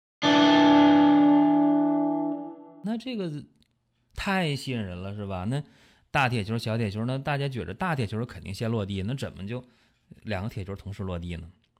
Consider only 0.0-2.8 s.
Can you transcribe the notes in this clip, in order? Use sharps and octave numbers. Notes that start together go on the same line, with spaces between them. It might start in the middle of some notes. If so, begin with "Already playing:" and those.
E3 D4